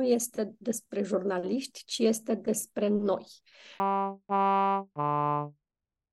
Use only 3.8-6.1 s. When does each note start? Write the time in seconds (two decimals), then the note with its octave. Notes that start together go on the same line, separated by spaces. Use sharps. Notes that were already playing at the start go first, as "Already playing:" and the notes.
Already playing: G3
4.30 G3
4.98 D3